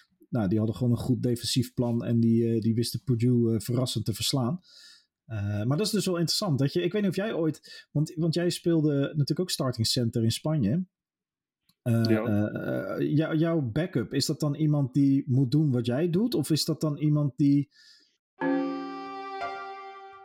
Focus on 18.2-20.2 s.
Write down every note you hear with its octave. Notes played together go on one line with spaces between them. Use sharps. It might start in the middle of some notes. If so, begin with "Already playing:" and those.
F3 C#4 G4
F5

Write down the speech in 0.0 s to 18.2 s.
nou, die hadden gewoon een goed defensief plan en die, uh, die wisten Purdue verrassend te verslaan. maar dat is dus wel interessant. Dat je, ik weet niet of jij ooit, want, want jij speelde natuurlijk ook starting center in Spanje. Uh, ja. jouw backup, is dat dan iemand die moet doen wat jij doet? Of is dat dan iemand die